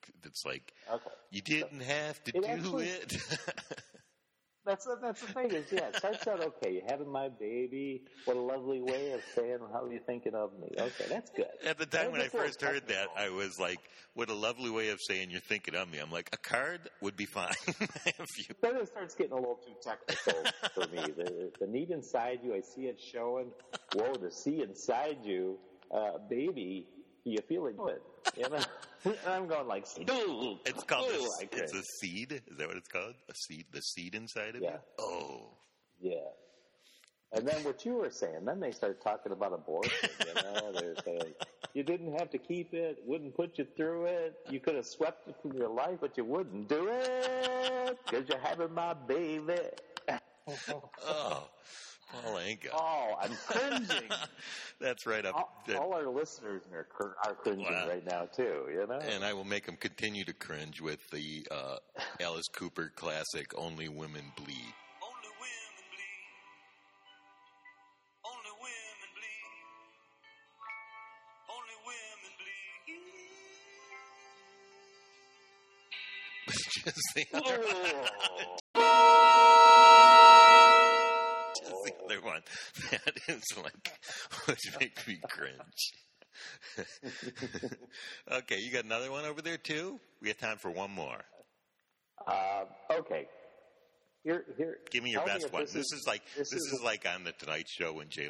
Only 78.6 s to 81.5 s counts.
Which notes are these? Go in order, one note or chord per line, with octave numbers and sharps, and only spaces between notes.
A#4 E5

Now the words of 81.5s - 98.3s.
just the other one. That is like which makes me cringe. okay, you got another one over there too. We have time for one more. Uh, okay. Here, here. Give me your best if one. This, This is like this this is is like on the Tonight Show when Jay